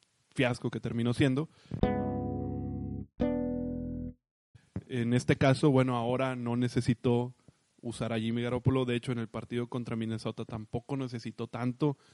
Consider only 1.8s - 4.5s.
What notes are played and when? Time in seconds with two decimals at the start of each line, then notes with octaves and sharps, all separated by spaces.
1.83 C#2 G2 G#3 B3
3.20 E1 B3 D4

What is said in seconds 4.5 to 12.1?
En este caso, bueno, ahora no necesitó usar a Jimmy Garoppolo. De hecho, en el partido contra Minnesota tampoco necesitó tanto